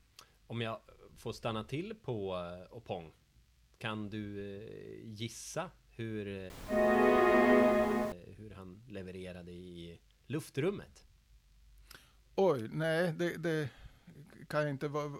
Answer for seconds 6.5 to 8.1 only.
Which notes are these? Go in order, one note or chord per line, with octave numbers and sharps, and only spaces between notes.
A3 B3 F4 F#4 G#4 D#5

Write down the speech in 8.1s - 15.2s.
hur han levererade i luftrummet? Oj, nej, det, det kan jag inte.